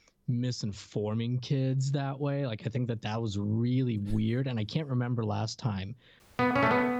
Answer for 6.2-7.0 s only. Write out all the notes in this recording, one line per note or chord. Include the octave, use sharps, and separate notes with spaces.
B3
C#4
A3
B3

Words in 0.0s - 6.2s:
misinforming kids that way. Like I think that that was really weird, and I can't remember last time